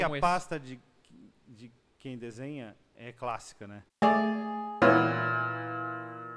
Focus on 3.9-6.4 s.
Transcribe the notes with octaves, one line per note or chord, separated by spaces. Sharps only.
A3 G#4 D5
A#2 E3 B3 E4 C#5